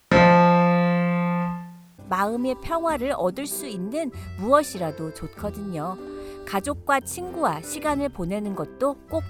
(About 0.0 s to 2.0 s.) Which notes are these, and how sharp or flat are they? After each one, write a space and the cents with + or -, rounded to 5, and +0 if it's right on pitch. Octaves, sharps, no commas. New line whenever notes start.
F3 +0 D#5 +0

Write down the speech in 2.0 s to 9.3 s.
마음의 평화를 얻을 수 있는 무엇이라도 좋거든요. 가족과 친구와 시간을 보내는 것도 꼭